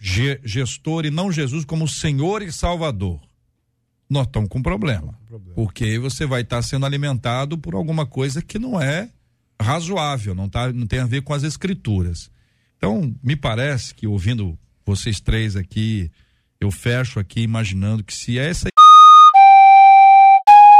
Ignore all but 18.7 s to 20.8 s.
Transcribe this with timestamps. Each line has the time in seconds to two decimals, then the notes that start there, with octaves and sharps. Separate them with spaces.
18.78 D#6
19.34 G5
20.47 G#5